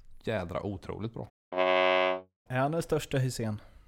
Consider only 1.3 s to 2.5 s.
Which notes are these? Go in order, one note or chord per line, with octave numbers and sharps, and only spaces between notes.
F#2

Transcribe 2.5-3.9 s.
Är han den största Hysén?